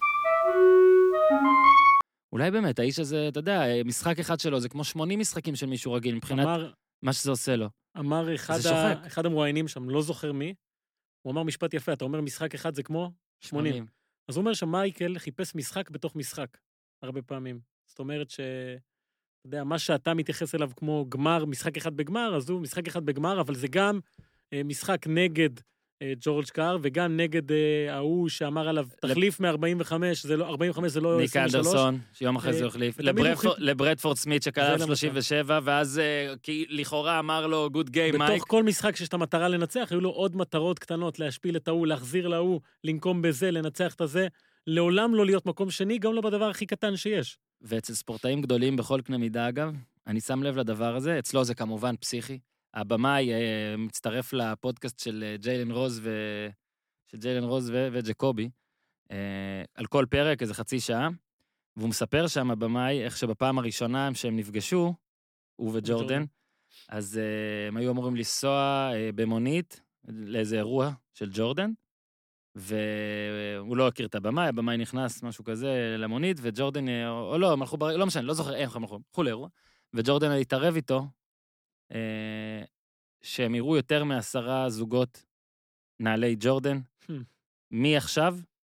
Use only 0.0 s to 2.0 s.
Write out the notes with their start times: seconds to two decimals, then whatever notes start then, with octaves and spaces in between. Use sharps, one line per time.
0.02 D6
0.25 E5
0.45 F#4
1.13 D#5
1.30 C#4
1.44 C6
1.64 C#6